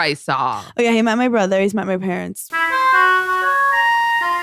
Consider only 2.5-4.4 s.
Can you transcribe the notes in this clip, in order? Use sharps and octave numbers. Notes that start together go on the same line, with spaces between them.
E4
C5
F#4
F#4
C#5
A#5
F4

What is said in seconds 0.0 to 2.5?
I saw. "Oh yeah, he met my brother. He's met my parents.